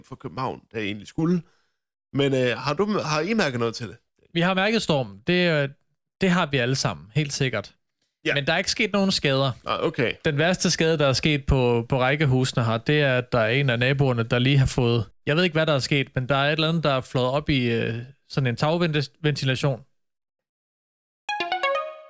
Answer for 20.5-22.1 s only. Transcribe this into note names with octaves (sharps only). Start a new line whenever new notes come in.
G#5
F4
F#5
C#5
D#5